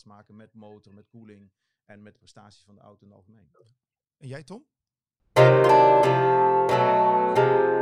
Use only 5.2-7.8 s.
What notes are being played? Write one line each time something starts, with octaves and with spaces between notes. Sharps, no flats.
C3 D#3 F#3 D#4 F4
F4
D4 E4
C3 F3 A3
B2 F#3 A3
C3 F3 G#3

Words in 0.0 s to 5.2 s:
maken met motor, met koeling en met de prestaties van de auto in het algemeen. En jij, Tom?